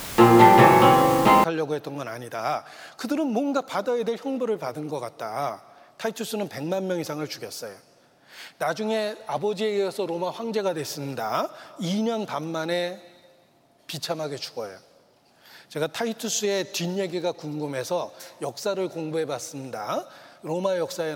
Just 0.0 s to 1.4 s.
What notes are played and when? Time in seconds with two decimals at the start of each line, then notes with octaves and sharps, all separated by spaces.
0.18 A#2 F3 C4 F4
0.39 F3 G3 D4
0.58 C#3 E3 F#3
0.82 C4 C#4
1.25 G#3 C4 D#4 F4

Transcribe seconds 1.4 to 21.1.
하려고 했던 건 아니다. 그들은 뭔가 받아야 될 형벌을 받은 것 같다. 타이투스는 100만 명 이상을 죽였어요. 나중에 아버지에 의해서 로마 황제가 됐습니다. 2년 반 만에 비참하게 죽어요. 제가 타이투스의 뒷얘기가 궁금해서 역사를 공부해 봤습니다. 로마 역사에